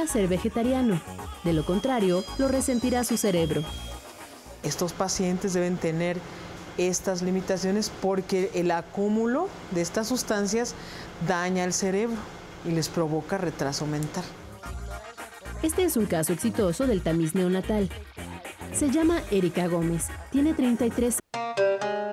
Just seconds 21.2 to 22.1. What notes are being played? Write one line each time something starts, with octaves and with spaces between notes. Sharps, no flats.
A#3
G3
G#3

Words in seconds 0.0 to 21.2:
ser vegetariano. De lo contrario, lo resentirá su cerebro. Estos pacientes deben tener estas limitaciones porque el acúmulo de estas sustancias daña el cerebro y les provoca retraso mental. Este es un caso exitoso del tamiz neonatal. Se llama Erika Gómez, tiene 33